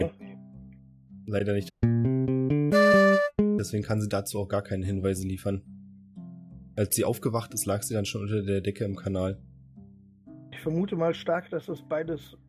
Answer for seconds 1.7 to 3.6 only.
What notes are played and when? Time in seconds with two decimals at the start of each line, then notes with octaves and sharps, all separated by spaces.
1.83 A#2
2.05 C3
2.28 C3
2.50 D3
2.72 G#3 D5
2.94 G3
3.39 G#3